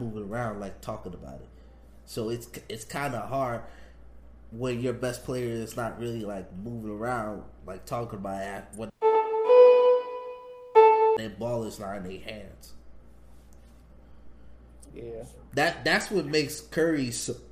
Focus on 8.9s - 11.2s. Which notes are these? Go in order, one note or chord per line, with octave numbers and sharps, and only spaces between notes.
A4
B4
A4